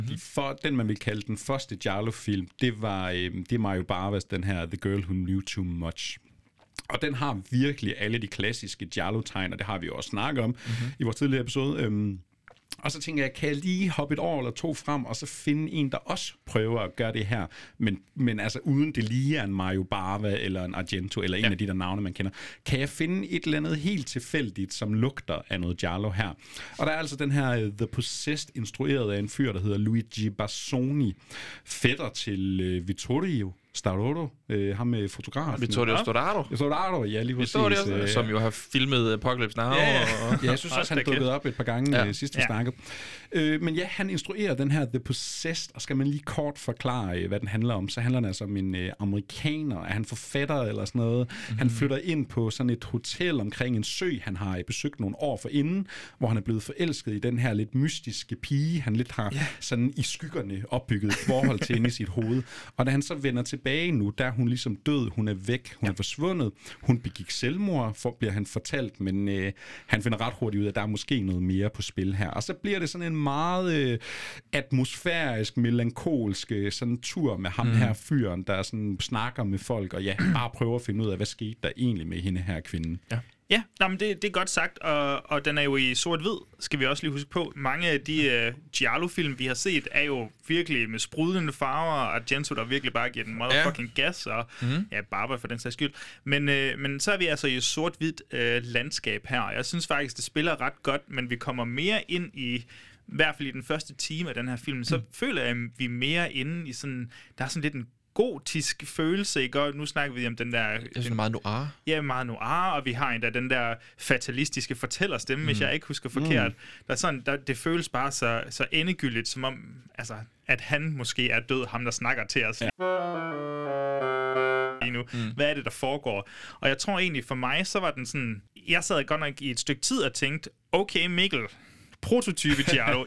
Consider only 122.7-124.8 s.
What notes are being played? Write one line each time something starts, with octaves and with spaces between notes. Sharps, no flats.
F#3
F3
E3
D3
C#3
C3
C3